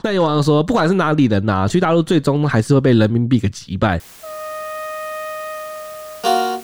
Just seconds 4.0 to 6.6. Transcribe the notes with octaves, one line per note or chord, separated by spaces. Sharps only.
D#5
A#3 F4 F#4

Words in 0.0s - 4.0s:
那有网友说，不管是哪。哪里人呐、啊，去大陆最终还是会被人民币给击败。